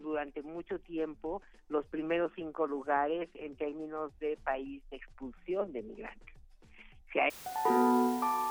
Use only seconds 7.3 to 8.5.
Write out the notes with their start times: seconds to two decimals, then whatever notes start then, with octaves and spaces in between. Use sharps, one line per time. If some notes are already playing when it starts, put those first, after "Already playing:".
7.46 F#5
7.56 A5
7.65 B3 F#4 A4 F#5 B5
8.22 A5 D6